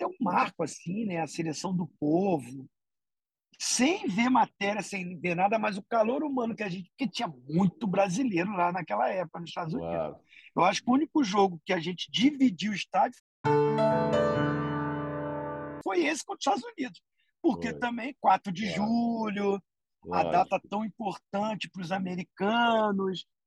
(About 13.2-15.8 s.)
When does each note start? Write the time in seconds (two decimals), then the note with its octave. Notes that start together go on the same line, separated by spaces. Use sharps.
13.44 D3 A4
13.67 A3
13.78 E5
13.90 E2
14.12 E2 D5
14.35 D3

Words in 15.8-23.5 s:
foi esse contra os Estados Unidos. Porque foi. também, 4 de julho, a data tão importante para os americanos,